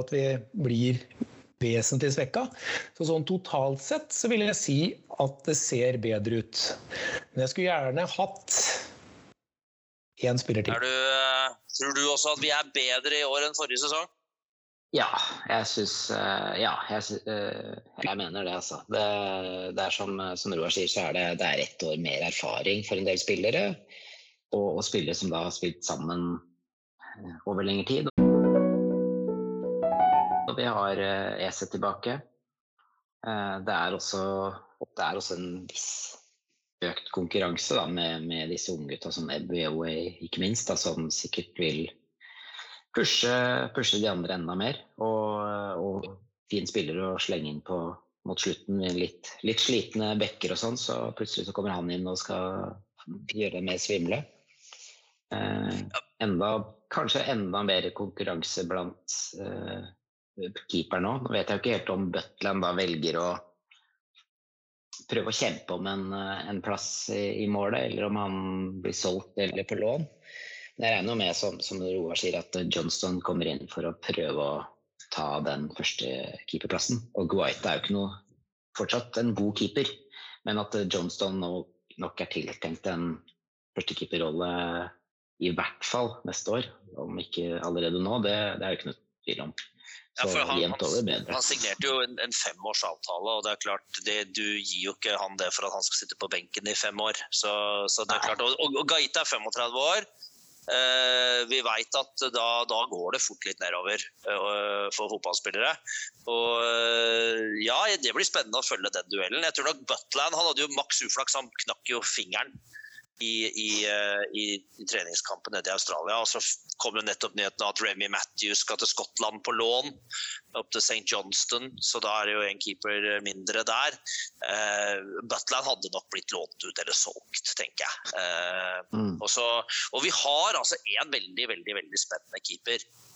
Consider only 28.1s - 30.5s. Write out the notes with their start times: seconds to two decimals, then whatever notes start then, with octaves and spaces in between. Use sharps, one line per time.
28.18 F#3 B3 D#4 B4
28.34 A4
28.44 B4
28.54 C#5
28.73 B4
28.91 B4
29.28 A4
29.63 B4
29.83 E5
29.92 G#5
30.00 F#5
30.12 A5
30.18 G#5
30.31 F#5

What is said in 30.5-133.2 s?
Og vi har ESE tilbake. Det er også, det er også en viss økt konkurranse da, med, med disse unggutta som Ebb Away, ikke minst, da, som sikkert vil pushe, pushe de andre enda mer. Og, og fin spiller å slenge inn på mot slutten litt, litt slitne bekker og sånn, så plutselig så kommer han inn og skal gjøre det mer svimle. Eh, enda, kanskje enda mer konkurranse blant eh, keeperne òg. Nå vet jeg ikke helt om Butland da velger å prøve å kjempe om en, eh, en plass i, i, målet, eller om han blir solgt eller på lån. Men jeg regner med, som, som Roar sier, at Johnston kommer inn for å prøve å ta den første keeperplassen. Og Guaita er jo ikke noe fortsatt en god keeper, men at Johnston nok er tiltenkt en førstekeeperrolle i hvert fall neste år, om ikke allerede nå, det, det er jo ikke noe tvil om. Så ja, han, han, han, signerte jo en, en femårsavtale, og det er klart, det, du gir jo ikke han det for at han skal sitte på benken i fem år. Så, så det er klart, og, og Gaita er 35 år. Eh, vi veit at da, da, går det fort litt nedover eh, for fotballspillere. Og eh, ja, Det blir spennende å følge den duellen. Jeg tror nok Butland han hadde jo maks uflaks, han knakk jo fingeren i, i, eh, i, treningskampen nede i Australia. Og så kom det nettopp nyheten at Remy Matthews skal til Skottland på lån. Opp til St. Johnston, så da er det jo en keeper mindre der. Uh, Butland hadde nok blitt lånt ut eller solgt, tenker jeg. Uh, mm. og, så, og, vi har altså en veldig, veldig, veldig spennende keeper